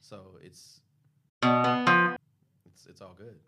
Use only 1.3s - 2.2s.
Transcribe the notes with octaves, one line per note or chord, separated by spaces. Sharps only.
B2
B3
F3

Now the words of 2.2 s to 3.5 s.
it's it's all good.